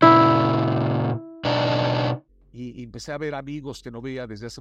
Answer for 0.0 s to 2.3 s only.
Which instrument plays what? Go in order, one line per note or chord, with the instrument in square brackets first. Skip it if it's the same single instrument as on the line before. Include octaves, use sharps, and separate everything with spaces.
[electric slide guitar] A#2 C#3 [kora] E4
[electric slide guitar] B2 D4 D#4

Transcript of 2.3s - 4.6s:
y, empecé a ver amigos que no veía desde hace